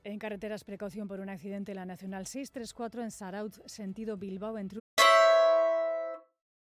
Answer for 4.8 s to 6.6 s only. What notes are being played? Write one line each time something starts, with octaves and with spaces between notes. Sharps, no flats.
E4 C5 C#5 E5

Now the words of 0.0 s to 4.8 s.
En carreteras, precaución por un accidente en la Nacional 634 en Saraut, sentido Bilbao, entre